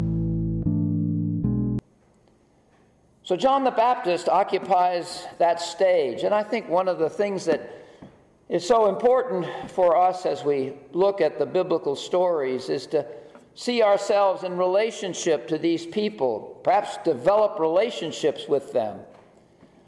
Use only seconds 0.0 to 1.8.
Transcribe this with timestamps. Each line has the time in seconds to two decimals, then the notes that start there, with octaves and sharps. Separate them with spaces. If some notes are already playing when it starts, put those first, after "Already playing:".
Already playing: A1 A2 E3
0.65 G#2 E3 A3 D4
1.43 B1 B2 G#3 D4